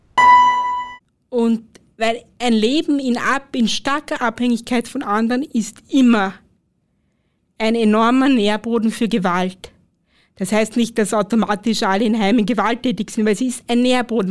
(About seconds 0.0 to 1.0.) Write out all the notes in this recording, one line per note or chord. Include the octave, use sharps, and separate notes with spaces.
B5